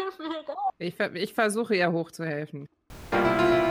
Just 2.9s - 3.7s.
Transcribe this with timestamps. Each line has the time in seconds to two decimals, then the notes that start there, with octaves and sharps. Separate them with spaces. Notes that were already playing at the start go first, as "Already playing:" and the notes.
3.12 C2 B2 G3 A#3 F4
3.25 E4
3.39 F4
3.52 E4